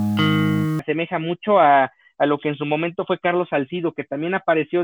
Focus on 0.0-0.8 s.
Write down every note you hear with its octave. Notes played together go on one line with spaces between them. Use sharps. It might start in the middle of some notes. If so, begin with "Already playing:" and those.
Already playing: G#2
D#3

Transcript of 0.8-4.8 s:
asemeja mucho a, a, lo que en su momento fue Carlos Salcido, que también apareció